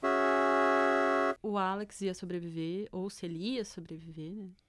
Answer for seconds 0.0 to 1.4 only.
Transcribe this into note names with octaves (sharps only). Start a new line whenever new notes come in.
C#4 F#4 G#4 E5